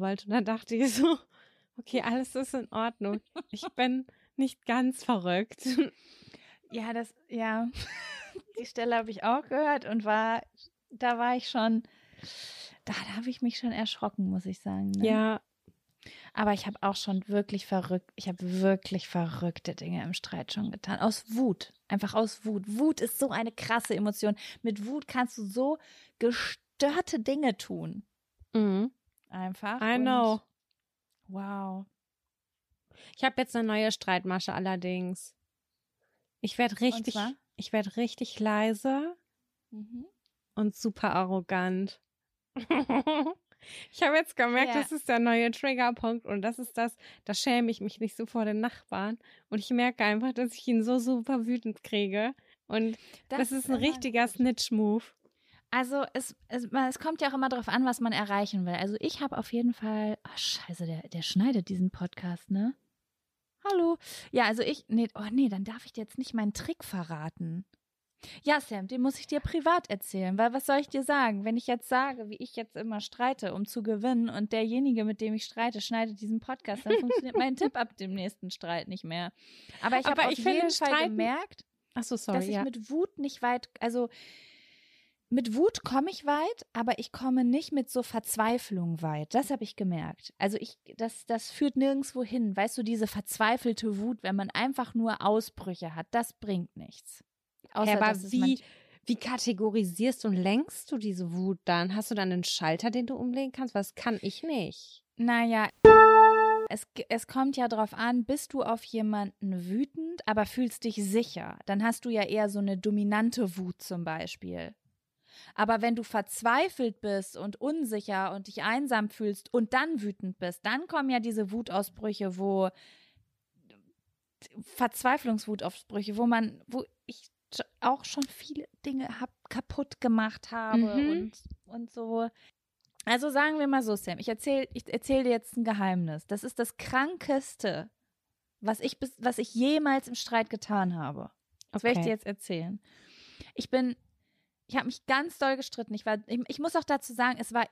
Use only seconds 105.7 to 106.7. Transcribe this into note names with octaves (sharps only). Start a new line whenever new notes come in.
A4 A5